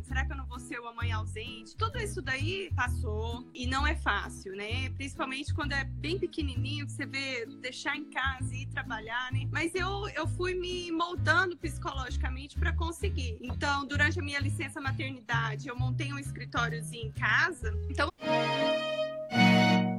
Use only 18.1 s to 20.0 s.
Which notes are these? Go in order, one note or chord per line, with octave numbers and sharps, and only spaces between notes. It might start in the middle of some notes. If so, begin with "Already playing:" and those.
C#3 A#3 D#4 D#5
A#2 F#3 D#4 F#5